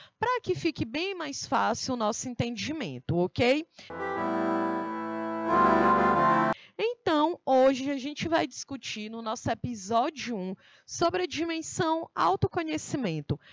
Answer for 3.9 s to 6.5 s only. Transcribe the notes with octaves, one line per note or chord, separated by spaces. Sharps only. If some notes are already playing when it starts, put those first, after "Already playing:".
Already playing: F2 E3
G4
A2 G3 B3 E4
A2 E3 A3
D2 D3 G3 B3 F4
E4
F4
F4
D3 F3 A3 C4 F4
E4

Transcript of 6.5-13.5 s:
Então, hoje a gente vai discutir no nosso episódio 1 sobre a dimensão autoconhecimento.